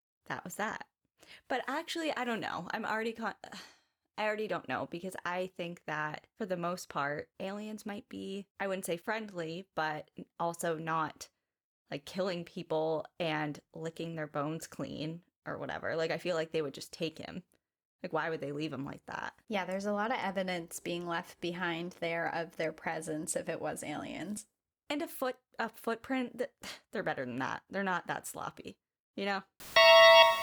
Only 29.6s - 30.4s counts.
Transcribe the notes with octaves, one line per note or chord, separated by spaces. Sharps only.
E5 A#5 C#6